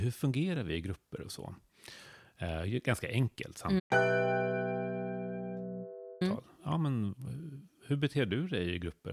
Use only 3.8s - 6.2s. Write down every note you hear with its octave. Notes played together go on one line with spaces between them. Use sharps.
B1 G4 B4 E5 G5 F#6